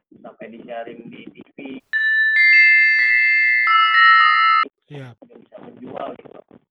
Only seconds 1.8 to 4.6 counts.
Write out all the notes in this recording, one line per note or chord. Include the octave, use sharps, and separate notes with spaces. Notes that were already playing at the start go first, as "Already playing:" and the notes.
A6
C7
E7
B6
E6
A#6
D#6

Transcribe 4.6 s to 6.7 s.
ya juga bisa menjual gitu.